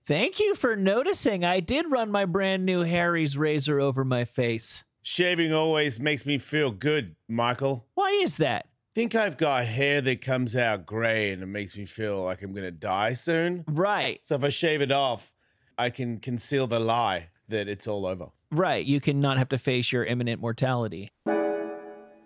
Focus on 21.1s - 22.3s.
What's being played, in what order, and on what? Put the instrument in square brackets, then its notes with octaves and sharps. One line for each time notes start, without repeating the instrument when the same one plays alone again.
[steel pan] A3 E4 G#4 D5 F#5 G#5